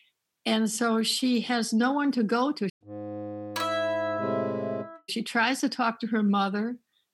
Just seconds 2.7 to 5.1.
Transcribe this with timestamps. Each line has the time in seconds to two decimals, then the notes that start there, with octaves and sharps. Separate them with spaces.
2.83 G#2
3.56 E4 E5
4.18 A2 C3 G#3